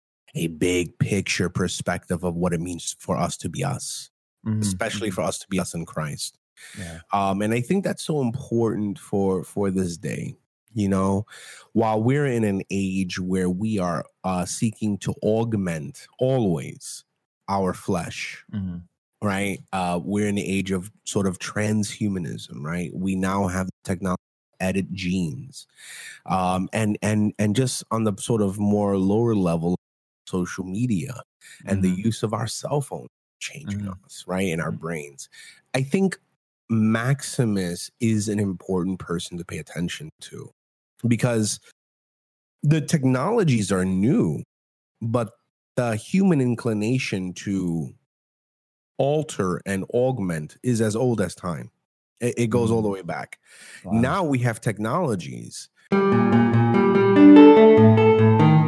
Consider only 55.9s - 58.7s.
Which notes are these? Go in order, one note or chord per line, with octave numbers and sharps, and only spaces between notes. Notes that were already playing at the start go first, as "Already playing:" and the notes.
G3
A#2
A#2
A#2
G3
G3
D4
A4
A3
A2
A4
A2
D#3